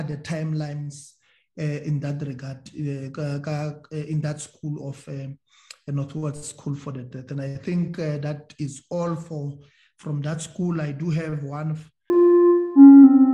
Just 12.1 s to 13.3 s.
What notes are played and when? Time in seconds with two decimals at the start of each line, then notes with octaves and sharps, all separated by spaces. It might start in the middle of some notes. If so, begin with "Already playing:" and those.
Already playing: F4
12.75 C#4
13.04 C4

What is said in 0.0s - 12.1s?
the timelines uh, in that regard uh, in that school of uh, Northwest School for the Deaf? And I think that is all for from that school, I do have one,